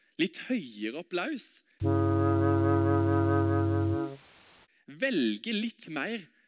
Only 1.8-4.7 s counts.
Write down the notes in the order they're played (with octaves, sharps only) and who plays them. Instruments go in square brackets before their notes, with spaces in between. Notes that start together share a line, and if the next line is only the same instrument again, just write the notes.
[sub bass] G2 [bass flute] C#3 [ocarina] E4